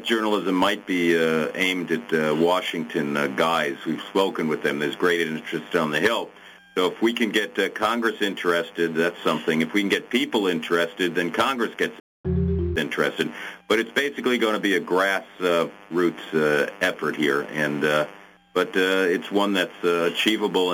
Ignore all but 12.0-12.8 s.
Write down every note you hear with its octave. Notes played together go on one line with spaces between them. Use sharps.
E2 C#3 F3 F#4
G4
G4
F4